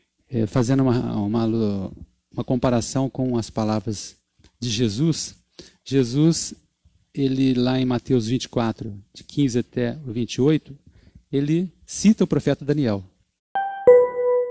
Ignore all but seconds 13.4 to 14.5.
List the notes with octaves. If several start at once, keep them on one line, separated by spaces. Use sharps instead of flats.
G5
B4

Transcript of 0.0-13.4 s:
é, fazendo uma, uma, uma comparação com as palavras de Jesus. Jesus, ele lá em Mateus 24, de 15 até o 28, ele cita o profeta Daniel.